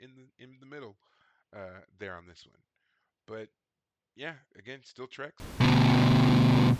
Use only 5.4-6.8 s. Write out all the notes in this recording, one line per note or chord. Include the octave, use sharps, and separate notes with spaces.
D2 B2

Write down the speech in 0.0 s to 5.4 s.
in the in the middle uh, there on this one. But yeah, again, still Trek,